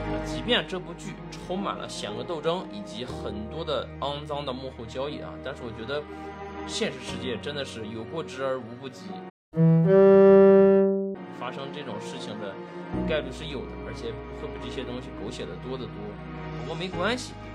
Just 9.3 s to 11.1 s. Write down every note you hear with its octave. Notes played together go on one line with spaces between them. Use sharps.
E3
G3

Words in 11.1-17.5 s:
发生这种事情的概率是有的，而且会比这些东西狗血的多得多。不过没关系。